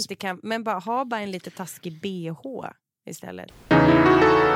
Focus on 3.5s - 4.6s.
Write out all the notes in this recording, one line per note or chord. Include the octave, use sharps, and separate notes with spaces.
E2 C#3 E3 D#4
E4
F#4
A4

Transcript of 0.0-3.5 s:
inte kan, men bara ha bara en lite taskig bh istället.